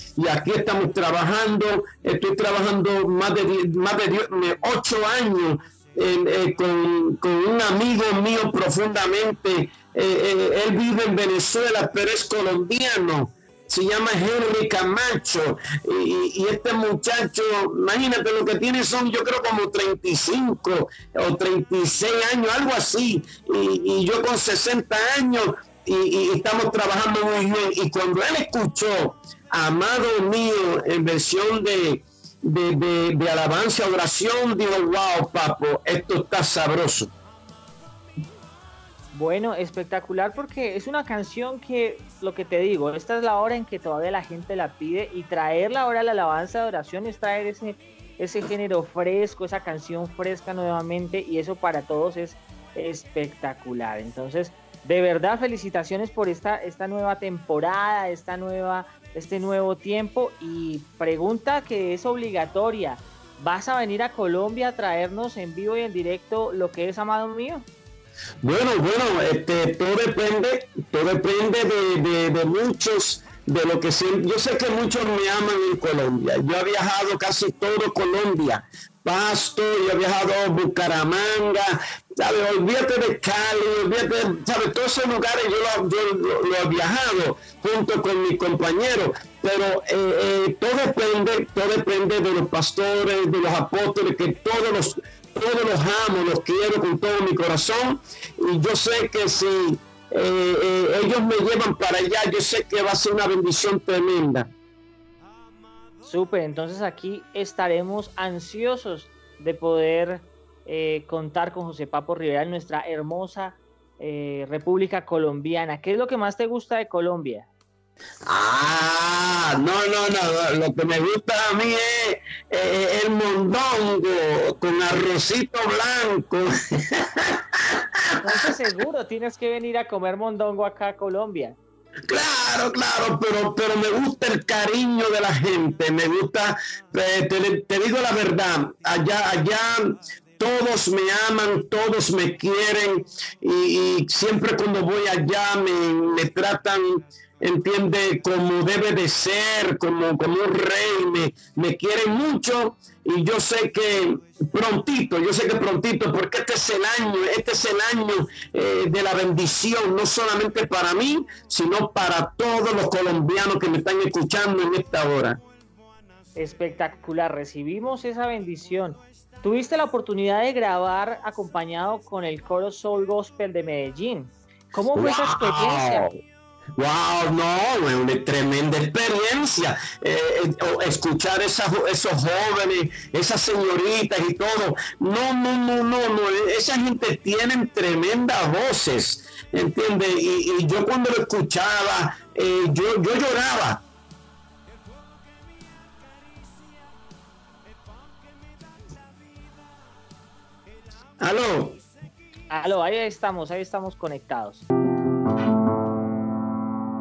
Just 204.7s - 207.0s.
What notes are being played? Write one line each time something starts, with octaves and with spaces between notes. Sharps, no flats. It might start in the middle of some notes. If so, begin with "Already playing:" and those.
Already playing: C3 F3 G4
F3
C3
A2
A3
A2